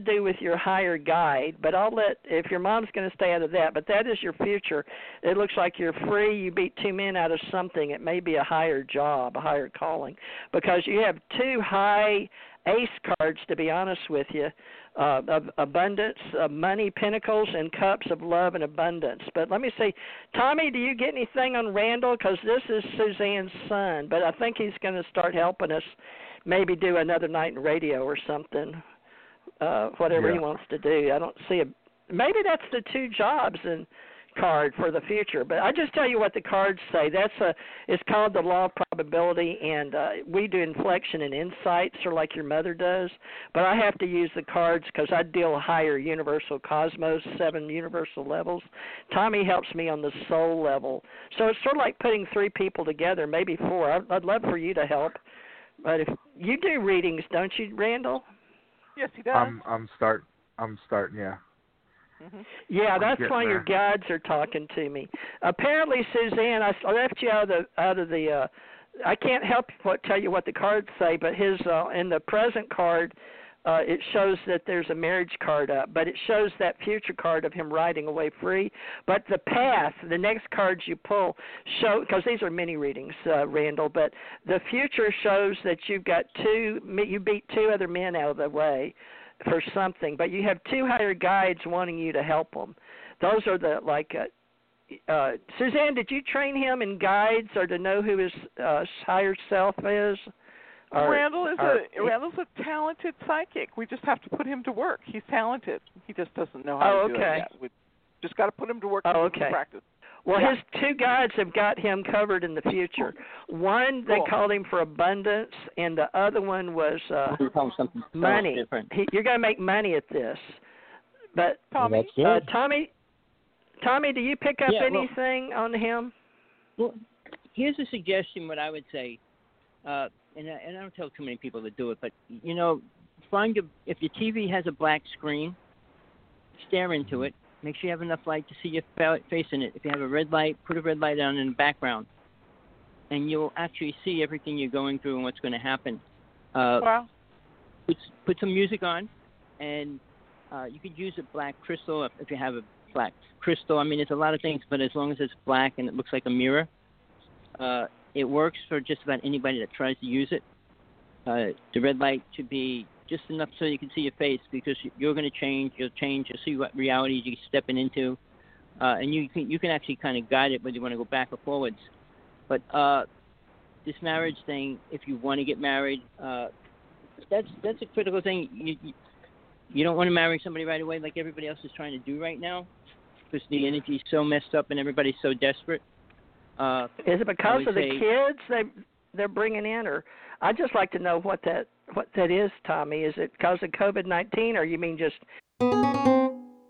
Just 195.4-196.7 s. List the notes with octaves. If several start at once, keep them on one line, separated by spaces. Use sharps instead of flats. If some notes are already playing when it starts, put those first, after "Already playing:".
B3
G#4
C#4
C#4
C4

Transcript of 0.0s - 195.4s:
do with your higher guide. But I'll let if your mom's going to stay out of that. But that is your future. It looks like you're free. You beat two men out of something. It may be a higher job, a higher calling, because you have two high ace cards. To be honest with you, uh, of abundance, of money, pentacles, and cups of love and abundance. But let me see, Tommy, do you get anything on Randall? Because this is Suzanne's son, but I think he's going to start helping us. Maybe do another night in radio or something. Uh, whatever he wants to do. I don't see a. Maybe that's the two jobs and card for the future. But I just tell you what the cards say. That's a. It's called the law of probability, and uh, we do inflection and insights, or like your mother does. But I have to use the cards because I deal higher universal cosmos, seven universal levels. Tommy helps me on the soul level, so it's sort of like putting three people together, maybe four. I'd, I'd love for you to help. But if you do readings, don't you, Randall? Yes, he does. I'm, I'm start. I'm starting. Yeah. Hmm Yeah, that's getting why your guides are talking to me. Apparently, Suzanne, I I left you out of the out of the. uh I can't help what tell you what the cards say, but his uh in the present card, uh, it shows that there's a marriage card up, but it shows that future card of him riding away free. But the path, the next cards you pull show because these are mini readings, uh, Randall. But the future shows that you've got two, you beat two other men out of the way for something, but you have two hired guides wanting you to help them. Those are the like. Uh, uh, Suzanne, did you train him in guides or to know who his uh, higher self is? Or, Randall is or, a Randall's a talented psychic. We just have to put him to work. He's talented. He just doesn't know how oh, to okay. do it yet. We just got to put him to work. Oh, okay. Practice. Well, yeah. his two guides have got him covered in the future. One they Cool. called him for abundance, and the other one was uh We call him something so money. He, you're going to make money at this. But Tommy, Well, uh, Tommy, Tommy, do you pick up Yeah, well- anything on him? Well, here's a suggestion. What I would say, uh, and I, and I don't tell too many people to do it, but you know, find a if your TV has a black screen, stare into it. Make sure you have enough light to see your face in it. If you have a red light, put a red light on in the background, and you'll actually see everything you're going through and what's going to happen. Uh, Wow. put put some music on, and uh, you could use a black crystal if, if you have a black crystal. I mean, there's a lot of things, but as long as it's black and it looks like a mirror, uh, it works for just about anybody that tries to use it. Uh, the red light should be just enough so you can see your face because you- you're going to change. You'll change. You'll see what realities you're stepping into, uh, and you can you can actually kind of guide it whether you want to go back or forwards. But uh, this marriage thing, if you want to get married, uh, that's that's a critical thing. You, you you don't want to marry somebody right away like everybody else is trying to do right now, because the energy's so messed up and everybody's so desperate. Uh, Is it because of the say- kids they they're bringing in, or I'd just like to know what that what that is, Tommy. Is it because of COVID nineteen, or you mean just